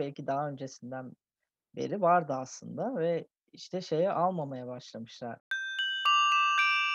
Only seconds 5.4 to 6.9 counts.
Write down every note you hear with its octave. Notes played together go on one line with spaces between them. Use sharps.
G6
G6 F#7
D6 F7
D6 E7
G6 D7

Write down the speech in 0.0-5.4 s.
belki daha öncesinden beri vardı aslında ve işte şeye almamaya başlamışlar.